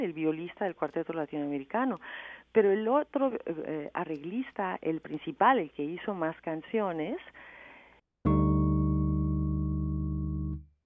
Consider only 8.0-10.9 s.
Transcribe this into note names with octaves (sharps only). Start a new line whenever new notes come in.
D2 D3 G3 D#4 C#6